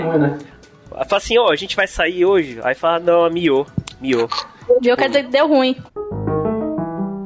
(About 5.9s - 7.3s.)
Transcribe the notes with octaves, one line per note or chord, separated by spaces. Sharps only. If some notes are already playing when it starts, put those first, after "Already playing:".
G#4
G#1
D#3
A3
D#4
E3
G3